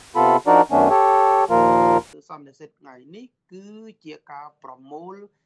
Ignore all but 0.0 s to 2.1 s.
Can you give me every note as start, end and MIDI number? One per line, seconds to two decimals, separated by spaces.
0.16 0.37 48
0.16 0.37 59
0.16 0.37 65
0.16 0.37 69
0.16 0.37 83
0.47 0.62 53
0.47 0.62 62
0.47 0.62 63
0.47 0.62 66
0.47 0.62 70
0.47 0.62 74
0.71 0.89 42
0.71 0.89 51
0.71 0.89 57
0.71 0.89 59
0.71 0.89 61
0.71 0.89 62
0.90 1.44 67
0.90 1.44 69
0.90 1.44 73
1.50 1.98 39
1.50 1.98 46
1.50 1.98 53
1.50 1.98 58
1.50 1.98 65
1.50 1.98 70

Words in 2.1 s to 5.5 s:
សន្និសីទថ្ងៃនេះ គឺជាការប្រមូល